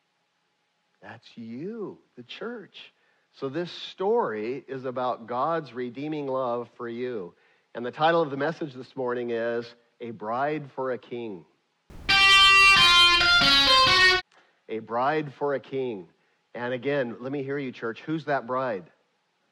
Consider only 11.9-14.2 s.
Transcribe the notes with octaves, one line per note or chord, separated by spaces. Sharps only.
G4
F4
F5
C#4
C5
F#4